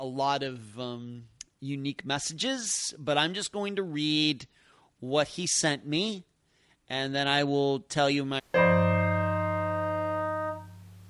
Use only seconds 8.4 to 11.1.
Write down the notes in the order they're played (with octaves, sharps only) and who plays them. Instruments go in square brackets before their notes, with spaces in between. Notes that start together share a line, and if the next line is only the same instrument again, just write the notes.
[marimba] G2 F3 [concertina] D#4 [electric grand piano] C5 D5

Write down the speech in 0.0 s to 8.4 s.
lot of um, unique messages, but I'm just going to read what he sent me and then I will tell you my